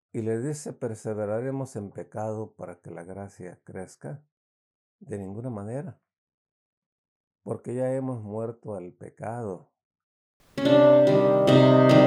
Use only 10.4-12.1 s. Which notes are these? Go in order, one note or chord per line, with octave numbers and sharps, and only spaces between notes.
C#4
C3 D4
D#3 G3
C3 D#4
D#3 G3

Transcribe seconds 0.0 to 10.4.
y le dice, perseveraremos en pecado para que la gracia crezca. De ninguna manera, porque ya hemos muerto al pecado